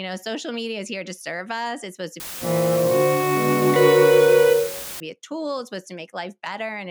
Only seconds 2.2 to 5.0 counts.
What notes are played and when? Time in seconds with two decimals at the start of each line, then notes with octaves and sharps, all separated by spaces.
2.43 A#2 E3 C5
2.90 D3 F#4
3.34 G#3 B3
3.76 A#4 B4 C#5